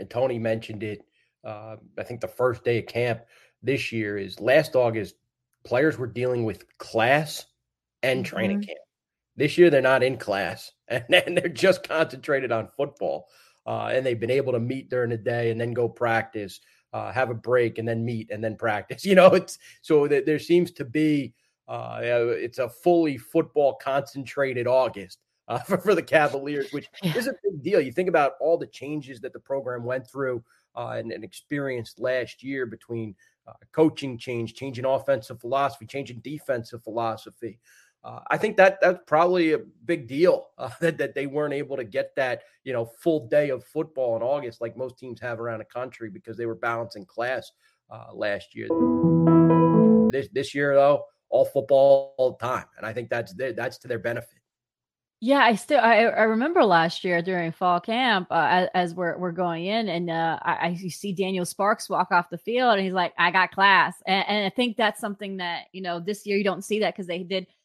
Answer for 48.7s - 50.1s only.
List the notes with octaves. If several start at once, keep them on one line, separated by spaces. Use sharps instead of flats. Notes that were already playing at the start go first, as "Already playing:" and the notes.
Already playing: E4 B4
B3
E3
E4
B4
A3